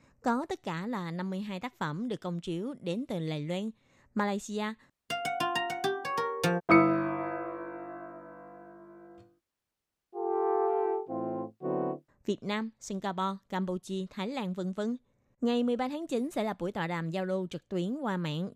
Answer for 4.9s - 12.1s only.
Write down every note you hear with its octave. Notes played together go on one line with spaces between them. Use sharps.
F5
F#5
F4
A#5
F#5
G4
C#5
A#4
F3
G1 E4 D#6 C#7
F4 G4 A4
A2 E3 C4 E4 F4
D3 F#3 B3 C4 E4 F#4